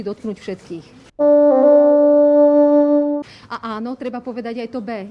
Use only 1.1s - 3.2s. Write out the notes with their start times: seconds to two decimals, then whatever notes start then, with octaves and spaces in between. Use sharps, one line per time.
1.20 D4
1.51 C4
1.63 D4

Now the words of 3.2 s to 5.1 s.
A áno, treba povedať aj to B.